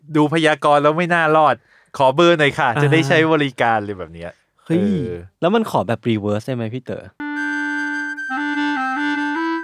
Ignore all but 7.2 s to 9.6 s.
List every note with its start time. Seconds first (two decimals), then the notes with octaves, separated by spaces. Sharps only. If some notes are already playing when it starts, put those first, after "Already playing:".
Already playing: D4
7.36 G6
8.17 G6
8.30 C4
8.37 D4
8.56 D4
8.76 C4
8.96 D4
9.16 D4
9.36 E4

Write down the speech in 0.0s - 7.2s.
ดูพยากรณ์แล้วไม่น่ารอดขอเบอร์หน่อยค่ะ จะได้ใช้บริการเลยแบบเนี้ยเฮ้ยออแล้วมันขอแบบรีเวิร์สได้ไหมพี่เต๋อ